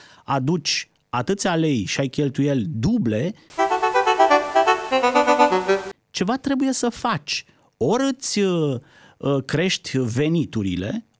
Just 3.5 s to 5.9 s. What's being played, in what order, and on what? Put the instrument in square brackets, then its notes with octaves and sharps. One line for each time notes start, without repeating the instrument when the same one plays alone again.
[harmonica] E4 G4
F#4 A4
F#4 A4
G4 B4
F#4 A4
E4 G4
D4 F#4
E4 G4
F#4 A4
C4
B3
B3 D4
B3 D4
B3 D4
F#3
G3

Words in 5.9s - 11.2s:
ceva trebuie să faci. Ori îți uh, uh crești veniturile,